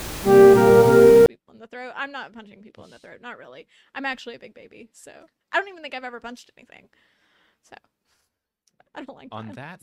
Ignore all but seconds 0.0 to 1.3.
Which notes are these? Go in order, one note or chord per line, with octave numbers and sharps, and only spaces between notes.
C3 G3 A#3 G4
A#2 G3 A#3 A#4
C3 G3 A#3 A#4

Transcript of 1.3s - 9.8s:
people in the throat. I'm not punching people in the throat. Not really. I'm actually a big baby, so I don't even think I've ever punched anything. So I don't like On violence. that